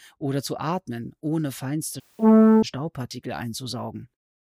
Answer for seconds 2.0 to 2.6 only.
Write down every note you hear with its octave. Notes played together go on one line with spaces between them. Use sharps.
A3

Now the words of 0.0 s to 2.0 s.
oder zu atmen, ohne feinste